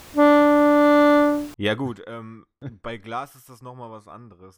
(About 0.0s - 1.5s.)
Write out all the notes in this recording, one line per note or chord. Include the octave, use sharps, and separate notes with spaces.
D4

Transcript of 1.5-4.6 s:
Ja gut, ähm, bei Glas ist das nochmal was anderes.